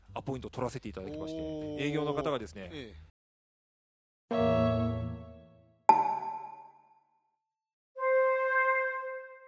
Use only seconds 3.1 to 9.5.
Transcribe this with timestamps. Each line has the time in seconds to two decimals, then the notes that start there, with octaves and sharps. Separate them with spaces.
4.31 E2 A2 A#3 C#5 E5
5.89 A5
7.97 C5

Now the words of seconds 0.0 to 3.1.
アポイントを取らせていただきましおて、ー。営業の方がですね、